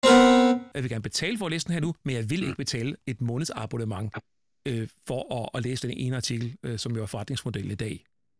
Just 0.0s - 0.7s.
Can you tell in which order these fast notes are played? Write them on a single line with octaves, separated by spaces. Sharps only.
C4 A#4 B3